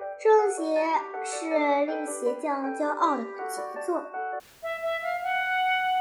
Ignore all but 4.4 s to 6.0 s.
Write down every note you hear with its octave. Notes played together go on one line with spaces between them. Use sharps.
E5
E5
F5
F#5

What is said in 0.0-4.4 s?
这双鞋是令鞋匠骄傲的杰作。